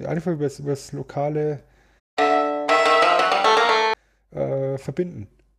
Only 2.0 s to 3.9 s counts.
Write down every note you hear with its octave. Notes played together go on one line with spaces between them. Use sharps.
D3 E5
D#3 E5
D#3
F3
F#3
G3
A3
A#3
A3